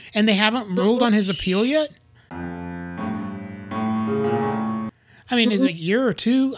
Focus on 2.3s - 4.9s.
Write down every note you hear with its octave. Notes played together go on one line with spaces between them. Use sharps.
F2
A2
G2
A2
C#3
A#2
A2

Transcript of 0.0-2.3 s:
and they haven't ruled on his appeal yet.